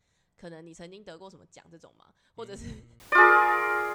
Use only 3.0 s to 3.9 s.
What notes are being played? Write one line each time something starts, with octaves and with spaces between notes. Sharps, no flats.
F4 G#4 A#4 D5